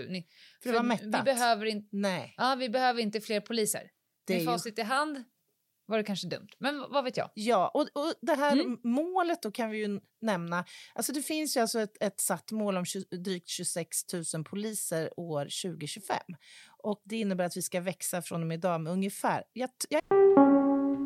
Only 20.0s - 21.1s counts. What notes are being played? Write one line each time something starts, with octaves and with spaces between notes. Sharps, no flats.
G4
C#4